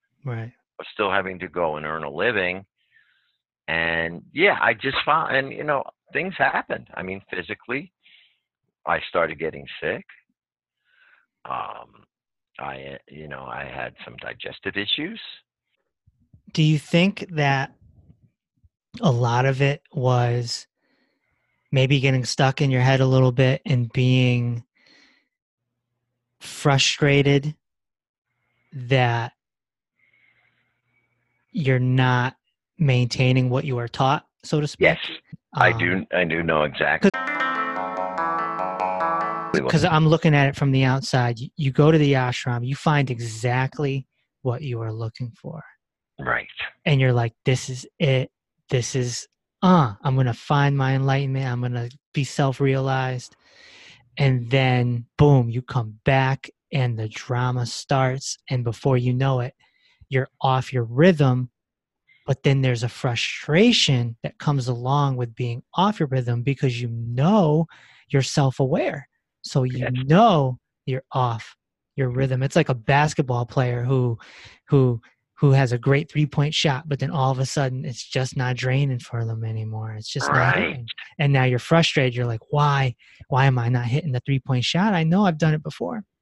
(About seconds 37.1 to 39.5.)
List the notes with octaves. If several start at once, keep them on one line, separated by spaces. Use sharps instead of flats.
F#2 C4
D4
E3
C4
A3
F#2
F#2
E3
A3
F#2
F#2
E3
A3